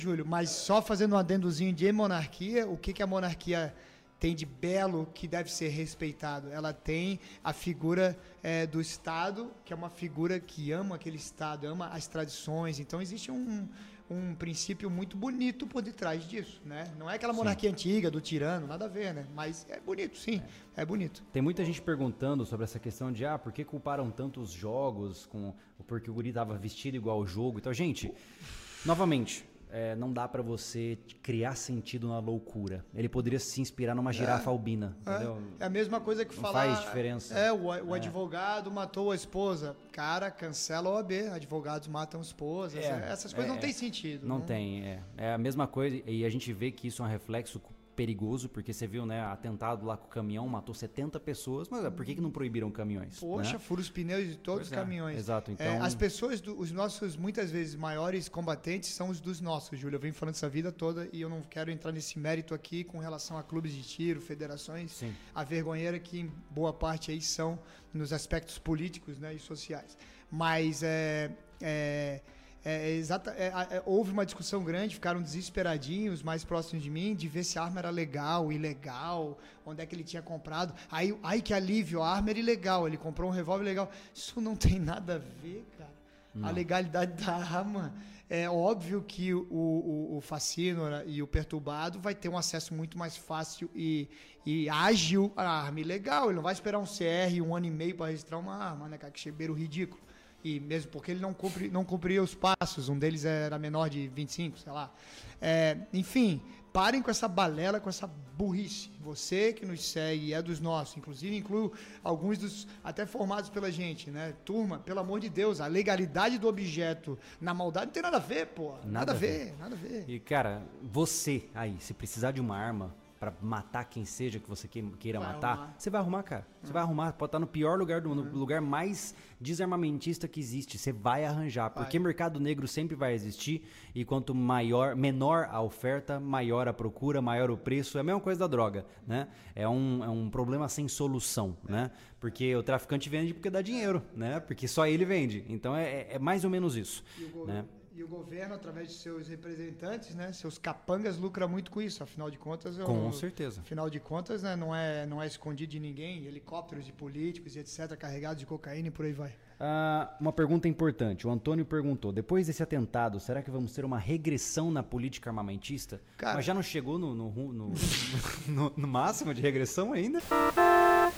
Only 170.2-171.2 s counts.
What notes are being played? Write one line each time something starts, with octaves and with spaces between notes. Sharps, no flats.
D4 E4 A#4
F4 G4 A4 E5